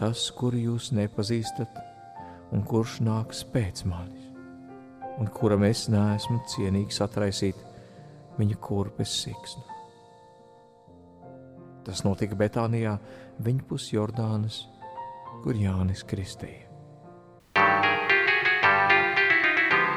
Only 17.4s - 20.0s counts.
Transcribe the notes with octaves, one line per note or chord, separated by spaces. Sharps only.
G2 D#3 F#3 A3 G4 A4
G#4 A#4
F4 G4
F#4 G#4
F#4 G#4
G2 D3 G3 G4 A4
F4 G4
F4 G4
E4 F#4
D#4 F4
E4 F#4
D3 F3 G#3 B3 F4 G4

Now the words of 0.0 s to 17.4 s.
tas, kuru jūs nepazīstat, un kurš nāks pēc manis un kuram es neesmu cienīgs atraisīt viņa kurpes siksnu. Tas notika Betānijā, viņa pus Jordānas, kur Jānis Kristīja.